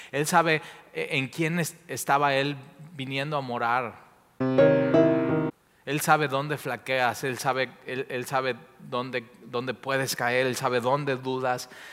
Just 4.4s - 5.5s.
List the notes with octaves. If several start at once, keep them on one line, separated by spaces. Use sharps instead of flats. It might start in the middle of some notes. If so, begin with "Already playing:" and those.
Already playing: C3
D#3 C#5
D#3 E4
D#3